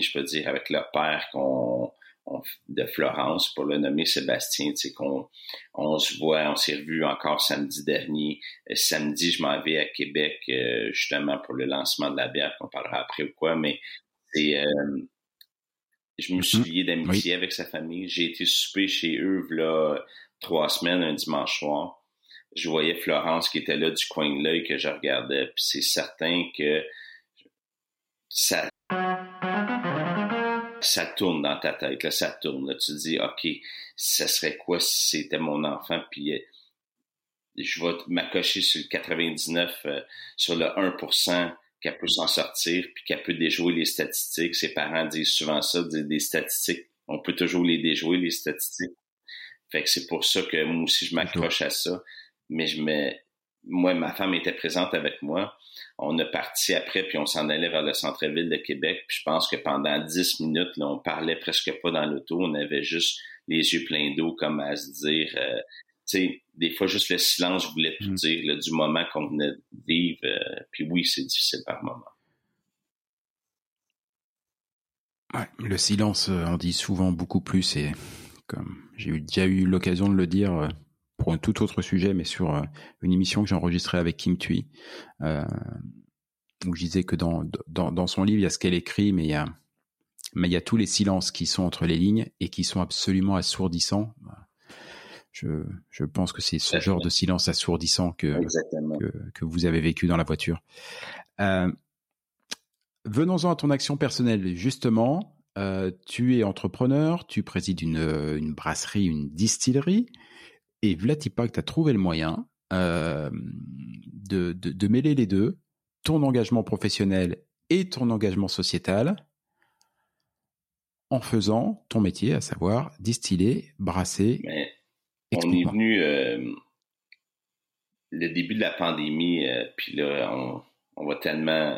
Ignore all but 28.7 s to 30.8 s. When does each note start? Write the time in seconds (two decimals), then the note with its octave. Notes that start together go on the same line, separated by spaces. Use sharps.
28.91 F#3
29.43 F#3
29.54 G#3
29.69 B3
29.84 F3
29.90 C#3
29.95 D#3
30.06 F3
30.16 G#3
30.31 A#3